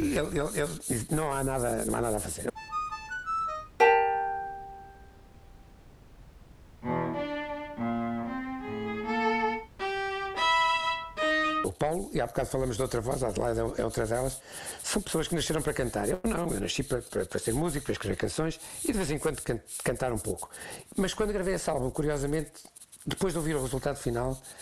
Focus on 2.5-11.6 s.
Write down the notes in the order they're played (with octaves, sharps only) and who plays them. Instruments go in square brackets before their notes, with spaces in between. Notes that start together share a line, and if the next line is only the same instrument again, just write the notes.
[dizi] A5
D#6
A5
F#6
E6
D#5
[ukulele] G4 A#4 G5 A5
[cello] E2 B2
D4 D5
A#2
C4
A2 G#4
A#3 A4
[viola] G4
E5 B5
D#4 D#5